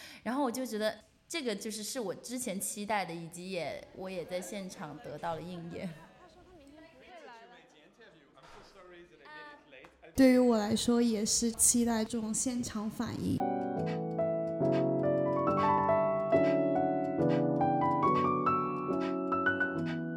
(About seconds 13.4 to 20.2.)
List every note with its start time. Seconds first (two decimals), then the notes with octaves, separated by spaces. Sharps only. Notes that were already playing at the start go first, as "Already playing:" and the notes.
Already playing: B2 G3 C#4 F#5 G5
13.76 E3 A3 E4
14.19 E5
14.60 C#3 F#3 B3 E4
15.03 D5
15.26 B5
15.36 C#6
15.47 D3 G3 D4 E6
15.57 C#6
15.63 A5
15.68 B5
15.78 A5
15.89 E5
16.32 D3 F#3 C#4 E4 E5
16.75 F#5
17.18 C#3 E3 B3 D4
17.61 G5
17.81 B5
18.03 D3 F#3 B3 C#6
18.15 C#6
18.24 D6
18.46 E6
18.88 F#3 C#4 E4
19.32 E6
19.46 F#6
19.60 F#6
19.75 E3 B3 E4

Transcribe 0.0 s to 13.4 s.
然后我就觉得。这个就是是我之前期待的，以及也我也在现场得到了应验。对于我来说，也是期待这种现场反应。